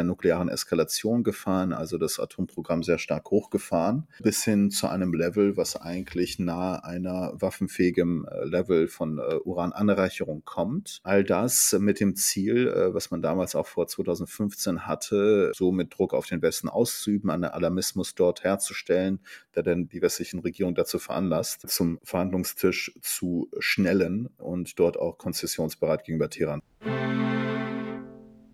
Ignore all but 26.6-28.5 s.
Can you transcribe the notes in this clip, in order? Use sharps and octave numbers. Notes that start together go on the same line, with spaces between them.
C3 A3